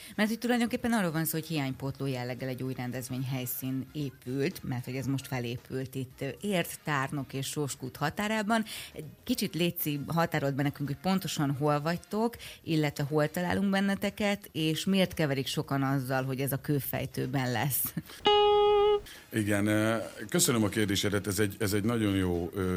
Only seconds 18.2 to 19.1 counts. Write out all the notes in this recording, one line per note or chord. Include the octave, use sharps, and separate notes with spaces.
G#4